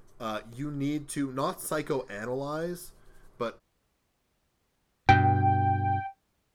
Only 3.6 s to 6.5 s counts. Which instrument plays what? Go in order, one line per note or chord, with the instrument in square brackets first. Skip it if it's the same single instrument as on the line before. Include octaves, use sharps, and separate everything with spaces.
[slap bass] G2 B2 [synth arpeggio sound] G5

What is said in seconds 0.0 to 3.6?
uh, you need to not psychoanalyze,